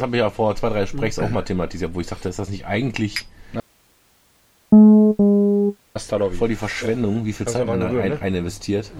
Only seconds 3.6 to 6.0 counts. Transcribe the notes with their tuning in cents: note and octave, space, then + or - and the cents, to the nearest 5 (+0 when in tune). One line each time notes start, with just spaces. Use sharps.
G#3 +45
G#3 -40